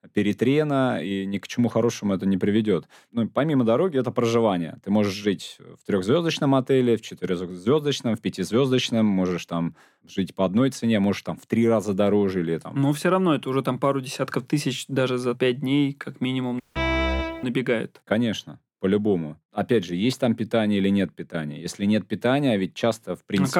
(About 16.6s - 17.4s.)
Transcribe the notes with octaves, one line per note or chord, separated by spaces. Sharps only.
C2 E4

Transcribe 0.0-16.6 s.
перетрена, и ни к чему хорошему это не приведет. Ну, помимо дороги, это проживание. Ты можешь жить в трехзвездочном отеле, в четырехзвездочном, в пятизвездочном, можешь там жить по одной цене, можешь там в три раза дороже или там... Но все равно это уже там пару десятков тысяч даже за пять дней как минимум